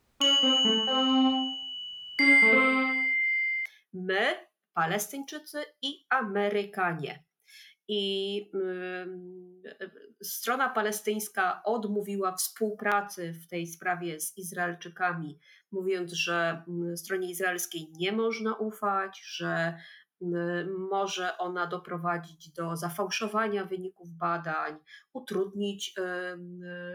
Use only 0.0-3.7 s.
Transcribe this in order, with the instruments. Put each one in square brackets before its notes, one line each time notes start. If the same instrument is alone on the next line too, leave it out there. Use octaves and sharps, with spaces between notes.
[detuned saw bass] C#4 [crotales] F#7
[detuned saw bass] C4
A3
C4
[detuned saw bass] C#4 [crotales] C7
[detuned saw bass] A3
C4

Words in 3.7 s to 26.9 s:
My, Palestyńczycy i Amerykanie. I strona palestyńska odmówiła współpracy w tej sprawie z Izraelczykami, mówiąc, że stronie izraelskiej nie można ufać, że może ona doprowadzić do zafałszowania wyników badań, utrudnić